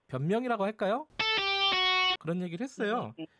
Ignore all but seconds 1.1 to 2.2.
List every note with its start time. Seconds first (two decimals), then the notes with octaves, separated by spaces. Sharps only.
1.20 A4
1.38 G4
1.72 F#4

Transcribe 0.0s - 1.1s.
변명이라고 할까요?